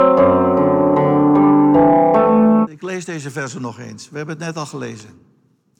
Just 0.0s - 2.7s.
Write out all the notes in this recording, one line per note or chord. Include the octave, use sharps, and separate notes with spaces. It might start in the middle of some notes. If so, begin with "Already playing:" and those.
Already playing: F#3 C4
F#2
D3
D3
G3
E3
A3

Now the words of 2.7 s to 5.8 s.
Ik lees deze versen nog eens. We hebben het net al gelezen.